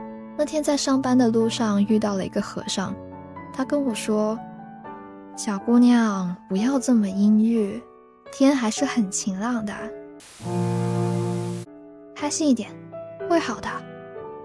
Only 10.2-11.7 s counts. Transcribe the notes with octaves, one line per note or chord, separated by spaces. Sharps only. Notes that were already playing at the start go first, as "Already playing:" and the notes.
A#2 F3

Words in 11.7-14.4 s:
开心一点，会好的。”